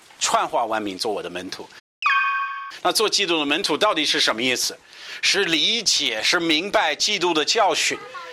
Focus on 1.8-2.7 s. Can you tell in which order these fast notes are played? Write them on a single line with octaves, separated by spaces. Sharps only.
D#7 C#6 G6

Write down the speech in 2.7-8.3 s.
那做基督的门徒到底是什么意思？是理解，是明白基督的教训，